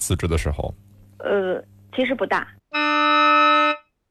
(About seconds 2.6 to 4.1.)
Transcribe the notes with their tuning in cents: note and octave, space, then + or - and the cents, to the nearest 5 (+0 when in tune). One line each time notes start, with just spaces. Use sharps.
D4 +25 E6 -45